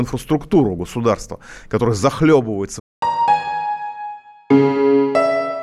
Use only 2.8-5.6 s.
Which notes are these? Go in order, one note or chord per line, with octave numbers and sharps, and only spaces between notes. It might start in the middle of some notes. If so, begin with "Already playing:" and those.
A#5
G#5
C#3
E5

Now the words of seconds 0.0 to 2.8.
инфраструктуры у государства, которое захлебывается